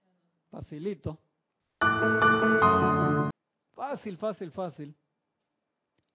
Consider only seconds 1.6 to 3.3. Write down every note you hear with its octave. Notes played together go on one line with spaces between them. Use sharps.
A2 D6 F#6
A3
A3 D6 F#6
A3
F#2 C6 D#6
D3
D3